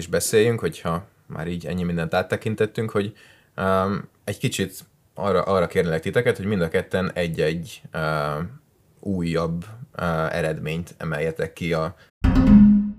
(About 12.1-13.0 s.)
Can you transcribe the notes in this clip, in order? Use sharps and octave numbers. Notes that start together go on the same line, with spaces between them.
C4
C4
G#3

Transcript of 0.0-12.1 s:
is beszéljünk, hogyha már így ennyi mindent áttekintettünk, hogy um, egy kicsit arra, arra kérnélek titeket, hogy mind a ketten egy-egy uh, újabb uh, eredményt emeljetek ki a,